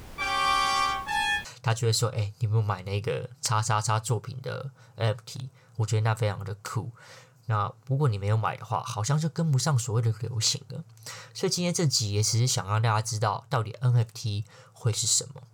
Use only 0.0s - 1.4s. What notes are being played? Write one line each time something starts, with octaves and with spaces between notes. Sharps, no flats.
C#4 G4 C#5 G5 D6
G#5 A5